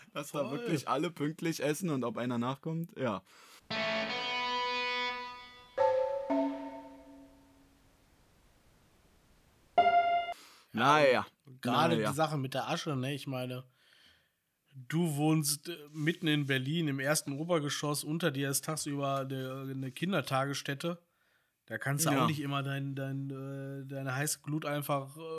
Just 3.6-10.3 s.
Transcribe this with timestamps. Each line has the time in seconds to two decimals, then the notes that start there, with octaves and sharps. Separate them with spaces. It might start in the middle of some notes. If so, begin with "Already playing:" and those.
3.71 A3 C#4
4.10 B3
5.78 C5 C#5 A5
6.30 C#4 E5
9.78 F5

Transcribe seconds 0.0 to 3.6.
Dass voll. da wirklich alle pünktlich essen und ob einer nachkommt, ja.